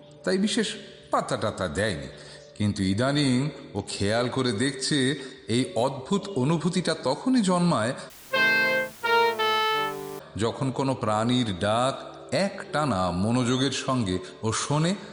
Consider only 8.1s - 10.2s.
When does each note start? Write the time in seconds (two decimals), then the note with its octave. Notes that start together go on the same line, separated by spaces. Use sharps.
8.32 C3 D#3 A3 C5
9.02 A#2 A3 A#4
9.38 A4
9.73 D3 G3